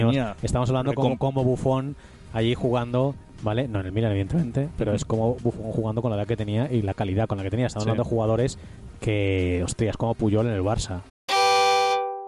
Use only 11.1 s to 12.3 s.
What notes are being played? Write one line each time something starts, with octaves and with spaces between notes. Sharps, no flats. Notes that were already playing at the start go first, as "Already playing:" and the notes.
G4 B4